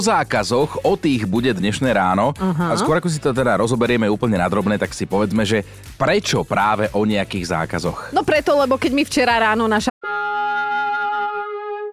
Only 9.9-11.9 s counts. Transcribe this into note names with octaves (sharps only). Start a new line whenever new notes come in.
G#4 F6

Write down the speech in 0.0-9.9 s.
zákazoch, o tých bude dnešné ráno. A skôr ako si to teda rozoberieme úplne nadrobné, tak si povedzme, že prečo práve o nejakých zákazoch. No preto, lebo keď mi včera ráno naša